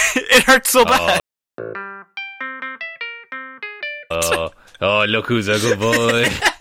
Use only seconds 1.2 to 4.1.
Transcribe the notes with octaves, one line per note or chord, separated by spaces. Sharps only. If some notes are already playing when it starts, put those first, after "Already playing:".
A1
G3
G5
C4
C4
E5
A#4
C4
G#4
D5